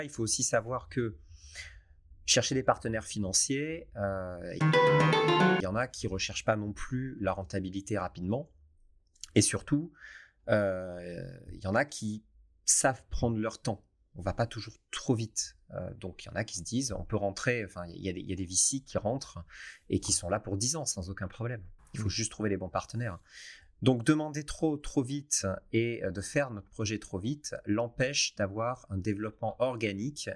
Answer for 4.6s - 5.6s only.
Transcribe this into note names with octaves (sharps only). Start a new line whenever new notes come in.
D#3
B4
D2
D#3
A4
F4
F#3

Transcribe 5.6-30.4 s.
y en a qui recherchent pas non plus la rentabilité rapidement, et surtout, il y en a qui savent prendre leur temps. On va pas toujours trop vite. donc il y en a qui se disent, on peut rentrer, enfin il y, a des, y a des VC qui rentrent et qui sont là pour 10 ans sans aucun problème. Il faut mmh. juste trouver les bons partenaires. Donc demander trop trop vite et de faire notre projet trop vite l'empêche d'avoir un développement organique